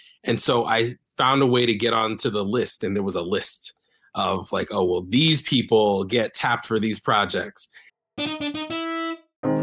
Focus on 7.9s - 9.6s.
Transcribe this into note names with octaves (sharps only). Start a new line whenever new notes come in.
D4
D#4
D4
D#4
E4
D#3 G#3 C4 D#4